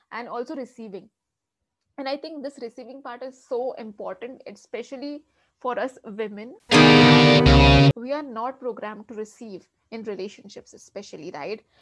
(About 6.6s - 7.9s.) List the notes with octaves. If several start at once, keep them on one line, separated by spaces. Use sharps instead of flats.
C3 D#3 B3 G#4 D5 F5
D3
C2 C#3